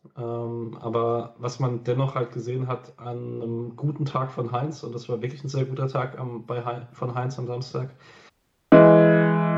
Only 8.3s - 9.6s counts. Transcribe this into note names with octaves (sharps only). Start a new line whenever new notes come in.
E3 G#3